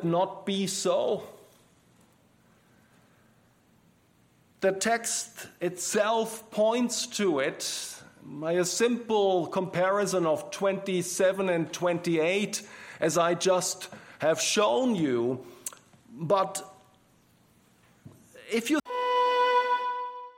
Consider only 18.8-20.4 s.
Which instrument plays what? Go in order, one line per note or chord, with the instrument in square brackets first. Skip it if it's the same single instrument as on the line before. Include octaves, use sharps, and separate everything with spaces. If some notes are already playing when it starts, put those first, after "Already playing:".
[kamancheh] B4